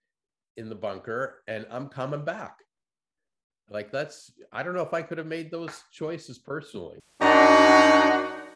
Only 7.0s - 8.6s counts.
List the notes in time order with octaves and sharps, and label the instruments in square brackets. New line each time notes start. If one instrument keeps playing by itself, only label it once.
[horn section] F#2 D4 D#4 F#4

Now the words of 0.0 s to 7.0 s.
in the bunker, and I'm coming back like that's i don't know if i could have made those choices personally.